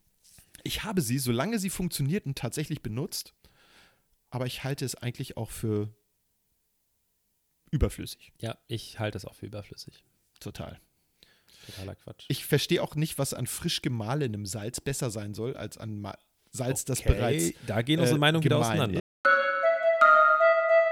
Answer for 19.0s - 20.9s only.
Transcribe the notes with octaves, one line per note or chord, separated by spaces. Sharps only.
C#5 E6 F#6
E5
E5
D#5 D#6 F6
E5
E5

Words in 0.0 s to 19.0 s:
Ich habe sie, solange sie funktionierten, tatsächlich benutzt. Aber ich halte es eigentlich auch für überflüssig. Ja, ich halte es auch für überflüssig. Total. Totaler Quatsch. Ich verstehe auch nicht, was an frisch gemahlenem Salz besser sein soll, als an Ma Salz, das Okay, bereits da gehen unsere äh, Meinungen wieder auseinander.